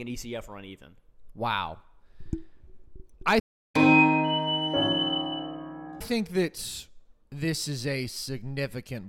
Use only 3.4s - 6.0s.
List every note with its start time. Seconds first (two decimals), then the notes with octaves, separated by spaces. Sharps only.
3.75 D#3 C4 D#7
4.24 F#7
4.73 A#1 C#4